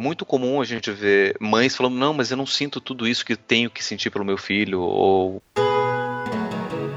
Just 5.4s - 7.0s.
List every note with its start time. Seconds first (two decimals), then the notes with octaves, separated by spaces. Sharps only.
5.56 B2 G#4 B4
6.26 B3
6.32 F#3 A3
6.51 D#3 F#3
6.70 C#3 E3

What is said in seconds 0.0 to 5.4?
muito comum a gente ver mães falando: não, mas eu não sinto tudo isso que tenho que sentir pelo meu filho, ou